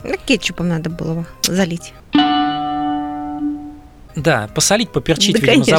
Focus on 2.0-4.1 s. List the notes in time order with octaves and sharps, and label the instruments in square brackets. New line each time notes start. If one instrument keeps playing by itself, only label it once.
[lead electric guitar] D4 F#5